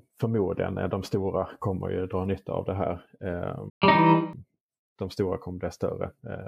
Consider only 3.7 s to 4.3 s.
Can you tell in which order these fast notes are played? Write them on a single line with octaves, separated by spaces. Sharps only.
G3 D#4 E3